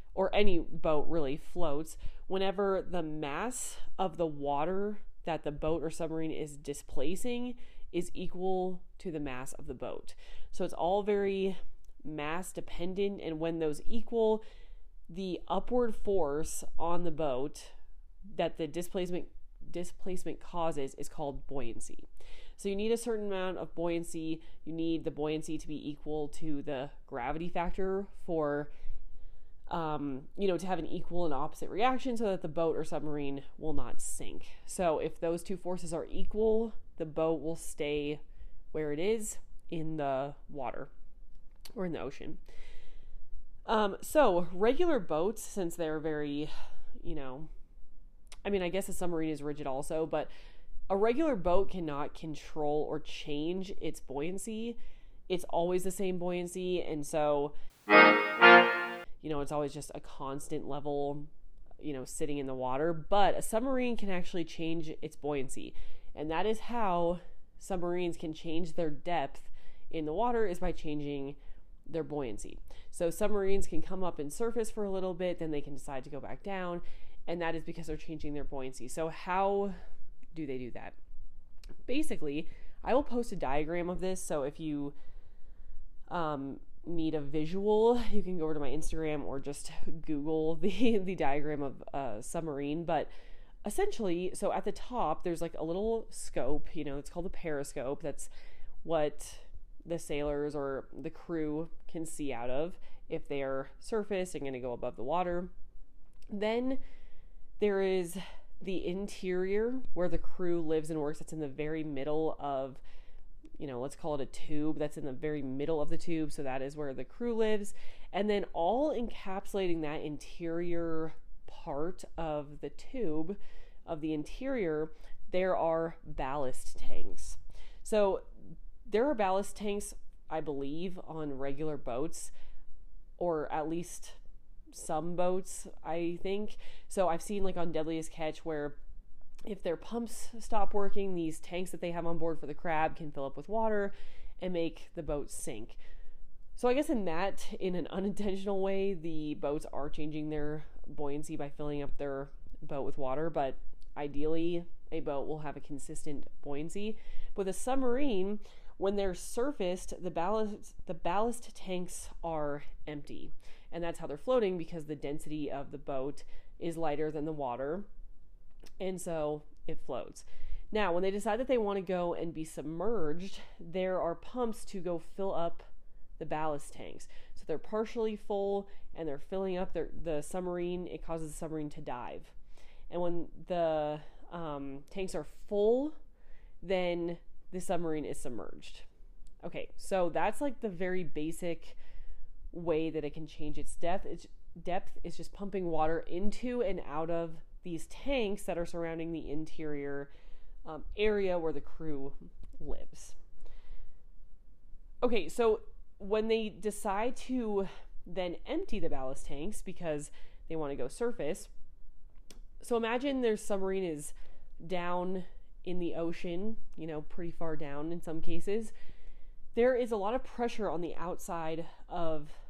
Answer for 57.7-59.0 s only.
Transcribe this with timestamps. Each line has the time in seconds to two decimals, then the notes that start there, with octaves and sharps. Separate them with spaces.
57.90 G#2 F3 A#3 D#4
58.40 A#2 F3 A#3 F4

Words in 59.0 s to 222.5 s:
you know, it's always just a constant level, you know, sitting in the water. But a submarine can actually change its buoyancy. And that is how submarines can change their depth in the water is by changing their buoyancy. So submarines can come up and surface for a little bit, then they can decide to go back down, and that is because they're changing their buoyancy. So how do they do that? Basically, I will post a diagram of this. So if you um, need a visual, you can go over to my Instagram or just Google the the diagram of a submarine. But essentially, so at the top there's like a little scope, you know, it's called a periscope. That's what the sailors or the crew can see out of if they are surface and going to go above the water. Then there is the interior where the crew lives and works. It's in the very middle of you know, let's call it a tube that's in the very middle of the tube. So that is where the crew lives. And then all encapsulating that interior part of the tube, of the interior, there are ballast tanks. So there are ballast tanks, I believe, on regular boats, or at least some boats, I think. So I've seen like on Deadliest Catch where if their pumps stop working, these tanks that they have on board for the crab can fill up with water and make the boat sink. So I guess in that, in an unintentional way, the boats are changing their buoyancy by filling up their boat with water, but ideally a boat will have a consistent buoyancy. With a submarine, when they're surfaced, the ballast the ballast tanks are empty. And that's how they're floating because the density of the boat is lighter than the water and so it floats. Now, when they decide that they want to go and be submerged, there are pumps to go fill up the ballast tanks. So they're partially full and they're filling up their, the submarine. It causes the submarine to dive. And when the um, tanks are full, then the submarine is submerged. Okay, so that's like the very basic way that it can change its depth. Its depth is just pumping water into and out of these tanks that are surrounding the interior um, area where the crew lives. Okay, so when they decide to then empty the ballast tanks because they want to go surface, so imagine their submarine is down in the ocean, you know, pretty far down in some cases. There is a lot of pressure on the outside of